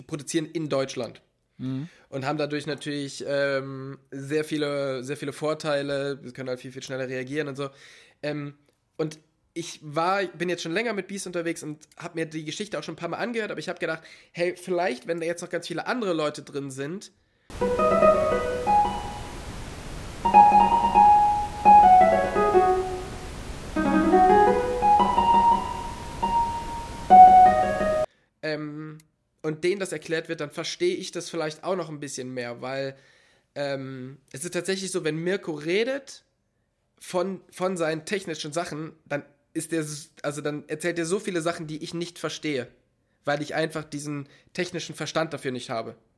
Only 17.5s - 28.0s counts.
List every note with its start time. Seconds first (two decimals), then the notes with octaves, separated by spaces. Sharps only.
17.61 B4
17.79 D#5
17.91 E5
18.02 D#5
18.14 C#5
18.31 B4
18.67 G#5
18.85 B5
20.25 A#5
20.34 G#5
20.52 G#5
20.60 A#5
20.72 B5
20.84 A#5
20.95 G#5
21.65 G#5
21.83 F#5
22.01 E5
22.12 C#5
22.24 B4
22.36 G#4
22.54 F#4
23.76 D#4
23.85 C#4
23.94 D#4
24.03 E4
24.12 F#4
24.29 G#4
24.47 B4
24.82 G#5
25.00 B5
25.17 A#5
25.34 A#5
25.52 B5
26.23 A#5
27.10 F#5
27.27 F#5
27.46 D#5
27.63 C#5
27.80 D#5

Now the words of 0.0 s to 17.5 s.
produzieren in Deutschland. Und haben dadurch natürlich ähm, sehr viele, sehr viele Vorteile, wir können halt viel, viel schneller reagieren und so. Ähm, und ich war, bin jetzt schon länger mit Beast unterwegs und habe mir die Geschichte auch schon ein paar Mal angehört, aber ich habe gedacht, hey, vielleicht, wenn da jetzt noch ganz viele andere Leute drin sind,